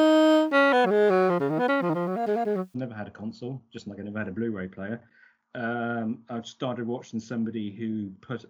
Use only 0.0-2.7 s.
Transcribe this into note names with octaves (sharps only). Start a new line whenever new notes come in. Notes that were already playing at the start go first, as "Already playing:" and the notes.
Already playing: D#4
C#4
B3
F#3
G#3
F#3
F3
C#3
D#3
B3
C#4
F3
D#3
F3
F#3
A#3
G#3
A#3
G#3
F#3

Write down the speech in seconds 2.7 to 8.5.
Never had a console. Just like I never had a Blu-ray player. Um, I've started watching somebody who put.